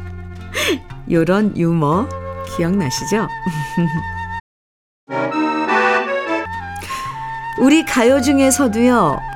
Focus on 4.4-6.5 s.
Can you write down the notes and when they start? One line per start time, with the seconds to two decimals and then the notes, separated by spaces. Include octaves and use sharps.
5.10 C3 D#3 G3 C#4 A#4
5.31 D#2 D#4 E6
5.67 A3 B3 F#4 G4 B4 A5
6.06 B2 C#5
6.26 E2 E4 A4 A5